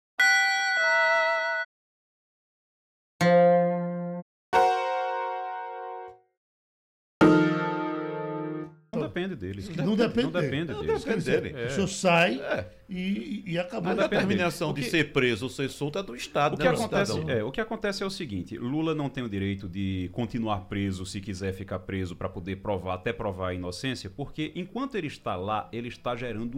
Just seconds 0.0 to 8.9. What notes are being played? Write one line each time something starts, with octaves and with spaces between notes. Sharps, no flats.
G5 F#6 B6
E5 A#5
F3
F#4 A#4 C5 F#5
D#3 F3 D#4 A4 F6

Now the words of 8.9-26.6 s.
tá, depende dele. Não depende, não depende dele. Não depende dele. É. O senhor sai é. e, e acabou. A determinação de ser preso ou ser solto é do Estado. O que, acontece, é, o que acontece é o seguinte: Lula não tem o direito de continuar preso se quiser ficar preso para poder provar, até provar a inocência, porque enquanto ele está lá, ele está gerando